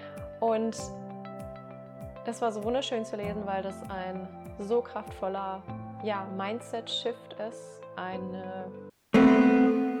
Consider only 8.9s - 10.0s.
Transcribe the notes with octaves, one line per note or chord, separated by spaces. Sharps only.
A3 B3 C4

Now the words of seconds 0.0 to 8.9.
Und das war so wunderschön zu lesen, weil das ein so kraftvoller ja, Mindset-Shift ist, eine